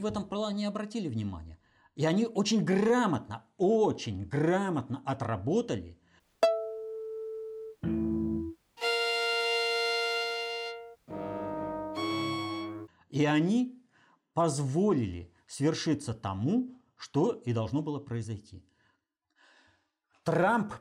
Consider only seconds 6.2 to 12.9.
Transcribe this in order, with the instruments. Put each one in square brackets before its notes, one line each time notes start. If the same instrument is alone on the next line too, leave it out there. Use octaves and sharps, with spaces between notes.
[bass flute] A4 [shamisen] E5
[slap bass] A1 D#3 A3 [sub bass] E2 [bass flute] E4
[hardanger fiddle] A#4 F5
[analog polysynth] G#1 [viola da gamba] G2 [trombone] D#4
[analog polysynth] G#2 C#3 [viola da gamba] E4 [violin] C#6
[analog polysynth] G#2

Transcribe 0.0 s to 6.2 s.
в этом плане обратили внимание. И они очень грамотно, очень грамотно отработали,